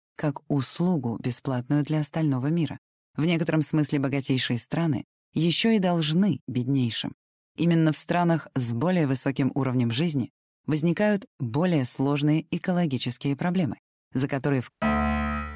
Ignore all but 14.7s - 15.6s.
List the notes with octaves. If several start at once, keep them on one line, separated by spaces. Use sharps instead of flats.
D2